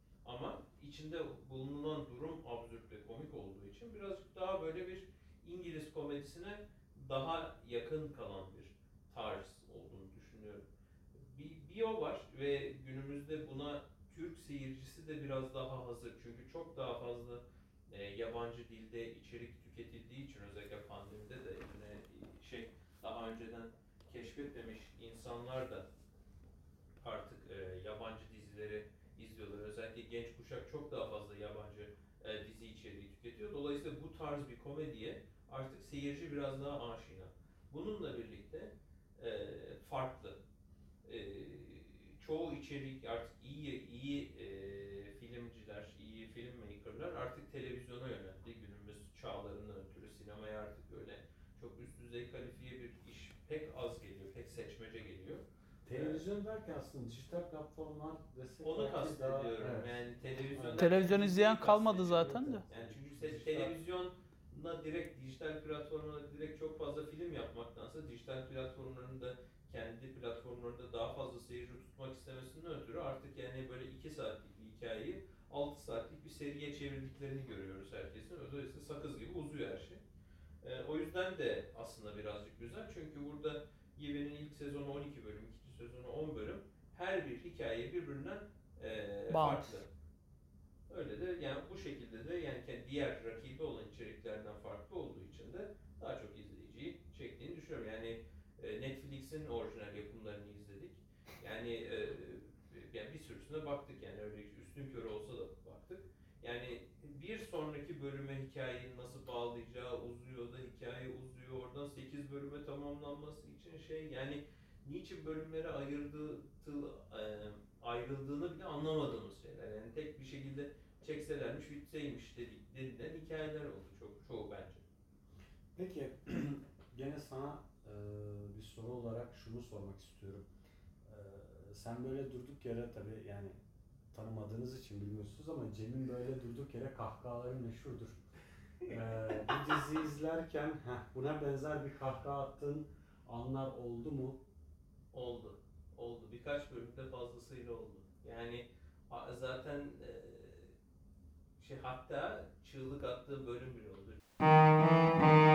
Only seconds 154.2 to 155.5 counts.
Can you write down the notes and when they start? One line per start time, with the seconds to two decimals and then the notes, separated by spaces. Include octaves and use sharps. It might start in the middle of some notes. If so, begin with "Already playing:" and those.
154.41 D#3
154.80 E3
155.19 D#3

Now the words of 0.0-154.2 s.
Ama içinde bulunan durum absürt ve komik olduğu için birazcık daha böyle bir İngiliz komedisine daha yakın kalan bir tarz olduğunu düşünüyorum. Bir, bir o var ve günümüzde buna Türk seyircisi de biraz daha hazır. Çünkü çok daha fazla e, yabancı dilde içerik tüketildiği için özellikle pandemide de yine şey daha önceden keşfetmemiş insanlar da artık e, yabancı dizileri izliyorlar. Özellikle genç kuşak çok daha fazla yabancı e, dizi içeriği tüketiyor. Dolayısıyla bu tarz bir komediye artık seyirci biraz daha aşina. Bununla birlikte e, farklı. E, çoğu içerik artık iyi iyi e, filmciler, iyi filmmakerlar artık televizyona yöneldi. Günümüz çağlarından ötürü sinemaya artık öyle çok üst düzey kalifiye bir iş pek az geliyor, pek seçmece geliyor. Televizyon derken aslında dijital platformlar desek Onu kastediyorum. daha- evet. Yani televizyon Televizyon izleyen kalmadı zaten de. Yani çünkü se- Dijital- televizyonla direkt dijital platformlara direkt çok fazla film yapmaktansa dijital platformların da kendi platformlarında daha fazla seyirci tutmak istemesinden ötürü artık yani böyle 2 saatlik bir hikayeyi 6 saatlik bir seriye çevirdiklerini görüyoruz herkesin. Dolayısıyla sakız gibi uzuyor her şey. Ee, o yüzden de aslında birazcık güzel çünkü burada Gibi'nin ilk sezonu 12 bölüm, sezonu 10 bölüm. Her bir hikaye birbirinden e, farklı. Öyle de yani bu şekilde de yani diğer rakibi olan içeriklerden farklı olduğu için de daha çok izleyiciyi çektiğini düşünüyorum. Yani e, Netflix'in orijinal yapımlarını izledik. Yani, e, yani bir sürüsüne baktık yani öyle üstün körü olsa da baktık. Yani bir sonraki bölüme hikayeyi nasıl bağlayacağı uzuyor da hikaye uzuyor. Oradan 8 bölüme tamamlanması için şey yani niçin bölümlere ayırdığı, e, ayrıldığını bile anlamadığımız şeyler. Yani tek bir şekilde çekselermiş bitseymiş dedik, hikayeler oldu çok çoğu bence. Peki gene sana e, bir soru olarak şunu sormak istiyorum. E, sen böyle durduk yere tabii yani tanımadığınız için bilmiyorsunuz ama Cem'in böyle durduk yere kahkahaları meşhurdur. E, bu diziyi izlerken heh, buna benzer bir kahkaha attığın anlar oldu mu? Oldu. Oldu. Birkaç bölümde fazlasıyla oldu. Yani zaten e, şey hatta çığlık attığım bölüm bile oldu.